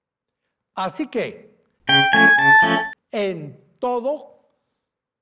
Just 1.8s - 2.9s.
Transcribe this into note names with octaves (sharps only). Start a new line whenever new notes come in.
C#3 G5
F3 A3 C#4 G#5
C#3 A5
F3 A3 C#4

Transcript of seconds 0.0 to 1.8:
Así que